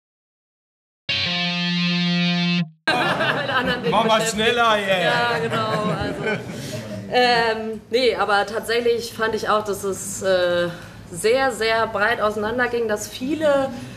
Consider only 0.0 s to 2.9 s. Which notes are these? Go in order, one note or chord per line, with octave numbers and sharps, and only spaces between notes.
C#5 G5
F3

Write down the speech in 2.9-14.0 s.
anderen Dingen Mach mal schneller, yeah. Ja, genau. Also, ähm, nee, aber tatsächlich fand ich auch, dass es äh, sehr, sehr breit auseinanderging, dass viele